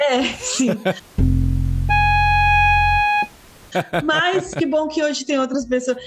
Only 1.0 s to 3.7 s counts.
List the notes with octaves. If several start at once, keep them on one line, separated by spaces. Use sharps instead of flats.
F1
G#5